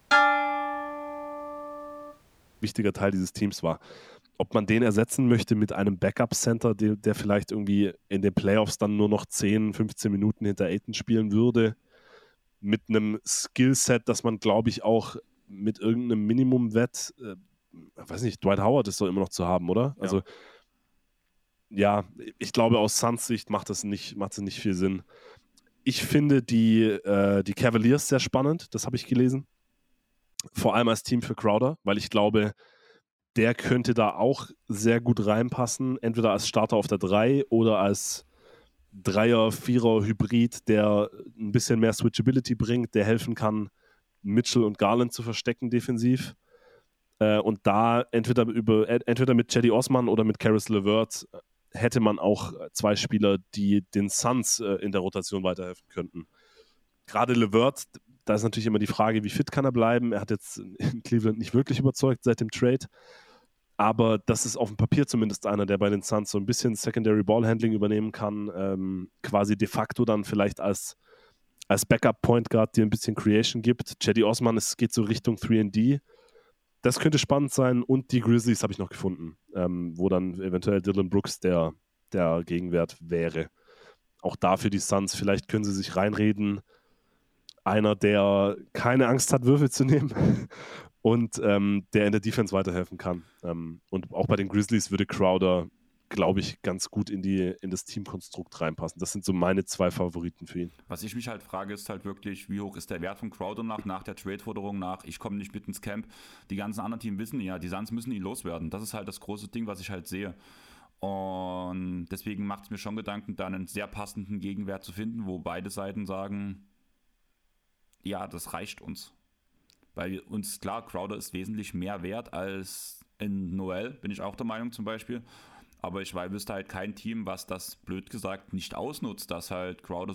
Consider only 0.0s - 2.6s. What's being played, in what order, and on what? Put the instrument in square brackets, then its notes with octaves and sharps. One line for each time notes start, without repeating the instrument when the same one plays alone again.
[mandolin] D4 G#5 F6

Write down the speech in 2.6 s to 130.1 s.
wichtiger Teil dieses Teams war. Ob man den ersetzen möchte mit einem Backup-Center, der, der, vielleicht irgendwie in den Playoffs dann nur noch 10, 15 Minuten hinter Aiton spielen würde, mit einem Skillset, das man, glaube ich, auch mit irgendeinem Minimum-Wett, äh, weiß nicht, Dwight Howard ist doch immer noch zu haben, oder? Ja. Also, ja, ich glaube, aus Suns Sicht macht das nicht, macht das nicht viel Sinn ich finde die, äh, die Cavaliers sehr spannend, das habe ich gelesen. Vor allem als Team für Crowder, weil ich glaube, der könnte da auch sehr gut reinpassen, entweder als Starter auf der 3 oder als Dreier, Vierer Hybrid, der ein bisschen mehr Switchability bringt, der helfen kann, Mitchell und Garland zu verstecken defensiv. Äh, und da entweder über entweder mit Cedi Osman oder mit Karis LeVert hätte man auch zwei Spieler, die den Suns äh, in der Rotation weiterhelfen könnten. Gerade LeVert, da ist natürlich immer die Frage, wie fit kann er bleiben. Er hat jetzt in Cleveland nicht wirklich überzeugt seit dem Trade. Aber das ist auf dem Papier zumindest einer, der bei den Suns so ein bisschen Secondary Ballhandling übernehmen kann, ähm, quasi de facto dann vielleicht als, als Backup Point Guard dir ein bisschen Creation gibt. Cedi Osman, es geht so Richtung 3D das könnte spannend sein. Und die Grizzlies habe ich noch gefunden, ähm, wo dann eventuell Dylan Brooks der, der Gegenwert wäre. Auch dafür die Suns, vielleicht können sie sich reinreden. Einer, der keine Angst hat, Würfel zu nehmen und ähm, der in der Defense weiterhelfen kann. Ähm, und auch bei den Grizzlies würde Crowder glaube ich, ganz gut in, die, in das Teamkonstrukt reinpassen. Das sind so meine zwei Favoriten für ihn. Was ich mich halt frage, ist halt wirklich, wie hoch ist der Wert von Crowder nach, nach der Trade-Forderung nach, ich komme nicht mit ins Camp. Die ganzen anderen Teams wissen ja, die Suns müssen ihn loswerden. Das ist halt das große Ding, was ich halt sehe. Und deswegen macht es mir schon Gedanken, da einen sehr passenden Gegenwert zu finden, wo beide Seiten sagen, ja, das reicht uns. Weil uns klar, Crowder ist wesentlich mehr wert als in Noel, bin ich auch der Meinung zum Beispiel. Aber ich wüsste halt kein Team, was das blöd gesagt nicht ausnutzt, dass halt Crowder